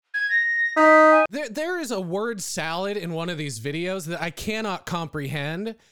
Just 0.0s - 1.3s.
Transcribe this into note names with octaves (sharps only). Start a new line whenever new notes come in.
G#6
A#6
D#4 B6
G#5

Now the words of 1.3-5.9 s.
There, there is a word salad in one of these videos that I cannot comprehend.